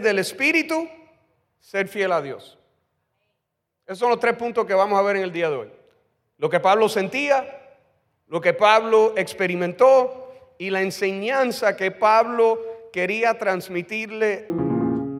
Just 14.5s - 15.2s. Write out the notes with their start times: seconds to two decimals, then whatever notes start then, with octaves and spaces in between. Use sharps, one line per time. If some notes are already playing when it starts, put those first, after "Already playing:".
Already playing: E3 F3
14.58 C#3
14.70 A#2
14.80 C#3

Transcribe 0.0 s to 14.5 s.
del Espíritu, ser fiel a Dios. Esos son los tres puntos que vamos a ver en el día de hoy. Lo que Pablo sentía, lo que Pablo experimentó y la enseñanza que Pablo quería transmitirle